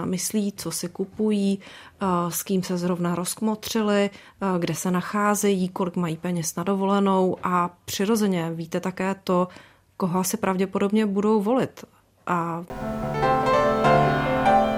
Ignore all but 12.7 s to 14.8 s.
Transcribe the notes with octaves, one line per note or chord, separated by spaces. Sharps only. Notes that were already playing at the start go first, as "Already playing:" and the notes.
Already playing: D2 C3 A3 C4
A3
D2
A4
C3 G4 C5
C4 C5
A4 D5
A3
D2 C5 F5
C3
C4
A3 D5 G5